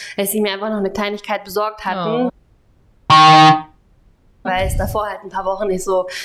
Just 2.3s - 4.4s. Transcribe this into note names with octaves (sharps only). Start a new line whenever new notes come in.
D#3